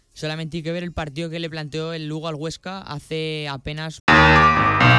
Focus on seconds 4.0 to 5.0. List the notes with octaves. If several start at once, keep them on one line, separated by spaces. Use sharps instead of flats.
D#2
D6
G#1
B1